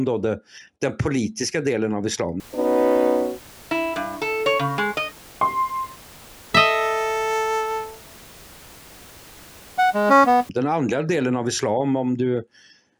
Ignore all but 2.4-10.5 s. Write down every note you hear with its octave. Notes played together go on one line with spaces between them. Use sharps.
B3 C#4 D#4 F#4 B4
E4
G2
A4
C#5
C#3
G#3
D#5
C6
A4 D#5 E5
F#5
G#3
C#4
B3